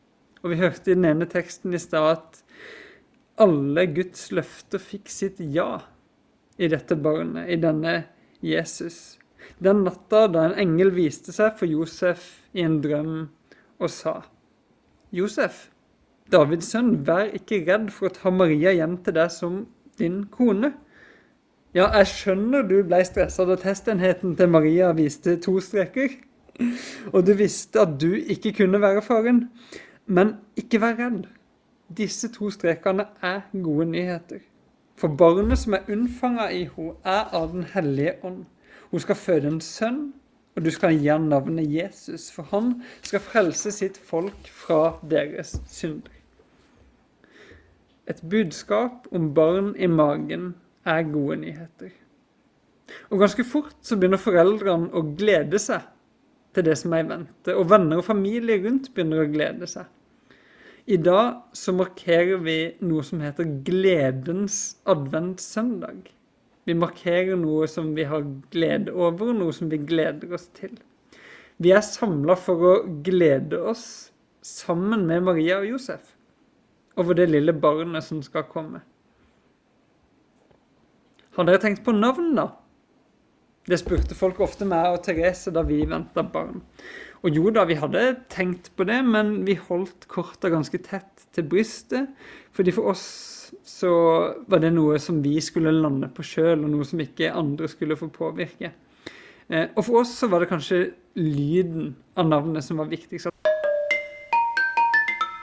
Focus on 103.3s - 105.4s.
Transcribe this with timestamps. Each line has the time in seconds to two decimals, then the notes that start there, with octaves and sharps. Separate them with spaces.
103.45 D#5
103.64 D5
103.91 C7
104.33 A#5
104.57 G6
104.77 A#5
104.94 A6
105.08 C7
105.21 E6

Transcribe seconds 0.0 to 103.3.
Og vi hørte i den ene teksten i stad at alle Guds løfter fikk sitt ja i dette barnet, i denne Jesus. Den natta da en engel viste seg for Josef i en drøm og sa Josef, Davids sønn, vær ikke redd for å ta Maria hjem til deg som din kone. Ja, jeg skjønner du blei stressa da testenheten til Maria viste to streker. Og du visste at du ikke kunne være faren. Men ikke vær redd. Disse to strekene er gode nyheter. For barnet som er unnfanga i henne, er av Den hellige ånd. Hun skal føde en sønn, og du skal navnet Jesus, for han skal frelse sitt folk fra deres synder. Et budskap om barn i magen er gode nyheter. Og ganske fort så begynner foreldrene å glede seg til det som er i vente, og venner og familie rundt begynner å glede seg. I dag så markerer vi noe som heter Gledens adventssøndag. Vi markerer noe som vi har glede over, noe som vi gleder oss til. Vi er samla for å glede oss sammen med Maria og Josef over det lille barnet som skal komme. Har dere tenkt på navn, da? Det spurte folk ofte meg og Therese da vi venta barn. Og jo da, vi hadde tenkt på det, men vi holdt korta ganske tett til brystet. Fordi for oss så var det noe som vi skulle lande på sjøl, og noe som ikke andre skulle få påvirke. Eh, og for oss så var det kanskje lyden av navnet som var viktigst.